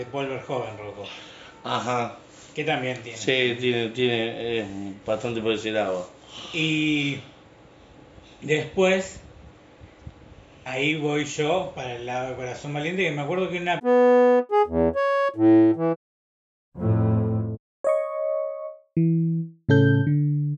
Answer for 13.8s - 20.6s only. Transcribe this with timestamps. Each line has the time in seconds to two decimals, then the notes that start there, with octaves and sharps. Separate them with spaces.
13.83 B3
14.52 G#4
14.67 E2
14.96 C#5
15.36 A2
15.76 E3
16.77 F2 A2
17.84 C#5 D#5 C#6
18.97 E3
19.69 A2 C#3 C#4 A4 G6
20.07 D3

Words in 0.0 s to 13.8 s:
de Paul Verhoeven, Robocop, Ajá. que también tiene. Sí, tiene, tiene es bastante por ese lado. Y después, ahí voy yo para el lado de Corazón Valiente, que me acuerdo que era una